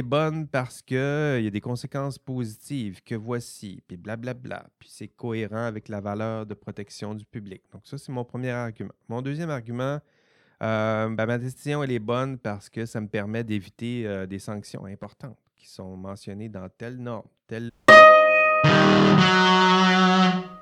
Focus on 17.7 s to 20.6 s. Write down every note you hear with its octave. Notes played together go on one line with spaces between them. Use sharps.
D#5
D#3 G3
F#3